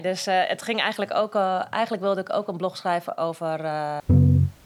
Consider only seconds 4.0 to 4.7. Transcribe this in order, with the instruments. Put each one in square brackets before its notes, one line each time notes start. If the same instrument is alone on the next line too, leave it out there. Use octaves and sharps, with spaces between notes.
[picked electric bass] F#2 C#3 B3